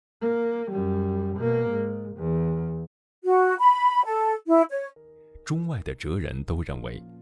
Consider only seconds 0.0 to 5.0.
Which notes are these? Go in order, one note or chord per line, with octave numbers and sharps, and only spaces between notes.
A#3
F#2 G3
B2 A#3
G#2
E2
F#4
B5
A4
E4
C#5